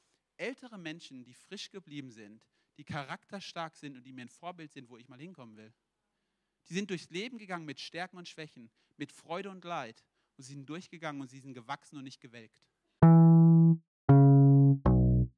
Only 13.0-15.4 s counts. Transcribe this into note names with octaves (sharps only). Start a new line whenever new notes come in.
E3
C#3
B1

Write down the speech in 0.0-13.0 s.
Ältere Menschen, die frisch geblieben sind, die charakterstark sind und die mir ein Vorbild sind, wo ich mal hinkommen will. Die sind durchs Leben gegangen mit Stärken und Schwächen, mit Freude und Leid. Und sie sind durchgegangen und sie sind gewachsen und nicht gewelkt.